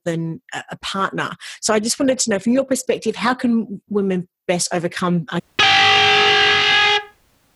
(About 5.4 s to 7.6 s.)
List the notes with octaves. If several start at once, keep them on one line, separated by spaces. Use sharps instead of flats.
G#4 G5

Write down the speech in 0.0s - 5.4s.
than a partner. So I just wanted to know from your perspective, how can women best overcome, I